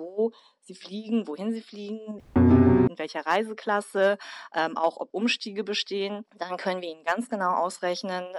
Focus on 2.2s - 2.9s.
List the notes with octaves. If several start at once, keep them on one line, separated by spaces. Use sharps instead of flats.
F#2 B2
C3
F#3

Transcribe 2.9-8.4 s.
in welcher Reiseklasse, ähm, auch ob Umstiege bestehen. Dann können wir Ihnen ganz genau ausrechnen,